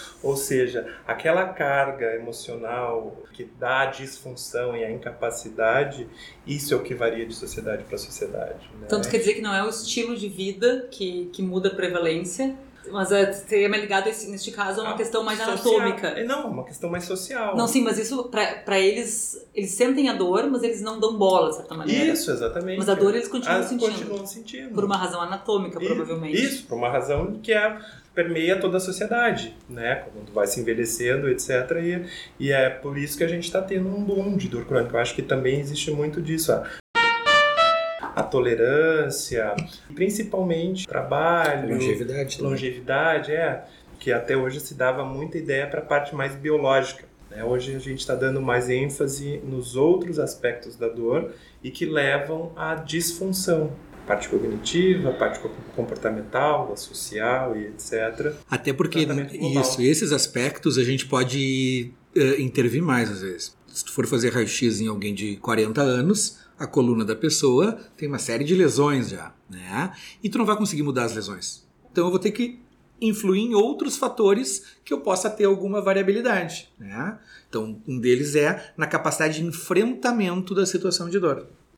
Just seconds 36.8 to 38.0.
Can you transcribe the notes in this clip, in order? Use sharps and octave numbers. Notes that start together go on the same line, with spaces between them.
A#4
D5
E5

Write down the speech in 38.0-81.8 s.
a tolerância, principalmente trabalho, Longevidade. também. longevidade, é, que até hoje se dava muita ideia para a parte mais biológica. né? Hoje a gente está dando mais ênfase nos outros aspectos da dor e que levam à disfunção. Parte cognitiva, parte co- comportamental, a social e etc. Até porque isso, esses aspectos a gente pode eh, intervir mais às vezes. se tu for fazer raio-x em alguém de 40 anos, a coluna da pessoa tem uma série de lesões já, né? E tu não vai conseguir mudar as lesões. Então eu vou ter que influir em outros fatores que eu possa ter alguma variabilidade, né? Então um deles é na capacidade de enfrentamento da situação de dor.